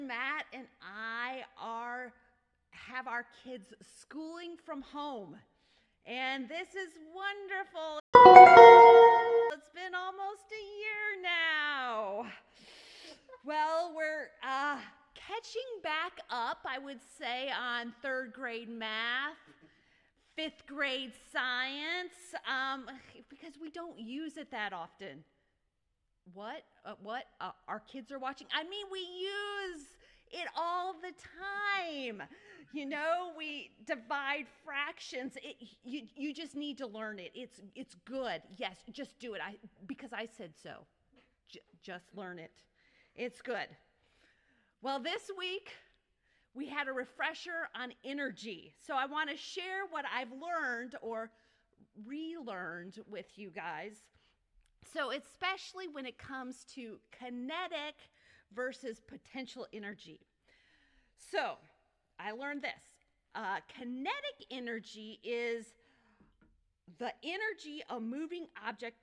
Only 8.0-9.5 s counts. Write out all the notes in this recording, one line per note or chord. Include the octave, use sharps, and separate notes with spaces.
B4
F#4
F#5
F5
A#4